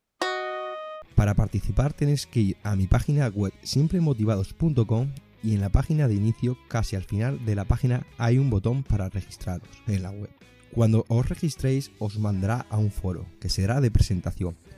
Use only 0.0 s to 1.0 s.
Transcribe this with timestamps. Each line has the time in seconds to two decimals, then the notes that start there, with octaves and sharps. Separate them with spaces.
0.22 F#4 D#5